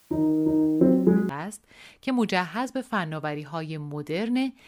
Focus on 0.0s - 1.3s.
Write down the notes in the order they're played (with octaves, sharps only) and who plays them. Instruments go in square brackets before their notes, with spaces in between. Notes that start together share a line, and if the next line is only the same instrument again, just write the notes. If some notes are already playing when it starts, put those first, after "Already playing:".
[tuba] D#3 [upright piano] D#4
[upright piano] D#4
[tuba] F#3 [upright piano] C4
[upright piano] G#3